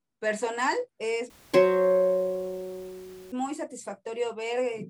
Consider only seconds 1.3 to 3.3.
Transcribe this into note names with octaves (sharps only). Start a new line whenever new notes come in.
F#3 C5 C#5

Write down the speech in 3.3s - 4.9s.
muy satisfactorio ver